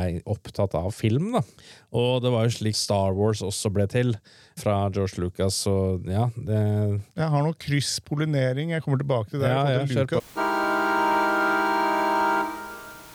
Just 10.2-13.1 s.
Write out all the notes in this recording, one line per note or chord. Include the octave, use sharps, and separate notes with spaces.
G#3 D#4 E4 G4 A#4 F6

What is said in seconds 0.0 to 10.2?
opptatt av film. da. Og det var jo slik Star Wars også ble til, fra George Lucas, så ja det, Jeg har noe krysspollinering. Jeg kommer tilbake til det. Ja, jeg, på.